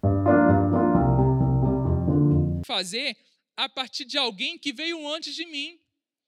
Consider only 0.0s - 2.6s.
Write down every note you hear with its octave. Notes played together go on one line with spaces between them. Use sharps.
G2
F3 A#3 D4 F4
G2
F3 A#3 D4 F4
C2
C3 G3
C2
C3 G3
F2
D3 F3 A#3 D4
F2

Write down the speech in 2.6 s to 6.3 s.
fazer a partir de alguém que veio antes de mim,